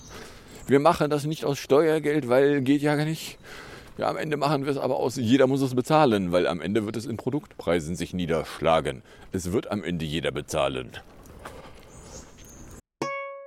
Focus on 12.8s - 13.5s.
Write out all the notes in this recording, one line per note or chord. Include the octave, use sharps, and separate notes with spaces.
C#5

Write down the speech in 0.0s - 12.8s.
Wir machen das nicht aus Steuergeld, weil geht ja gar nicht. Ja, am Ende machen wir es aber aus, jeder muss es bezahlen, weil am Ende wird es in Produktpreisen sich niederschlagen. Es wird am Ende jeder bezahlen.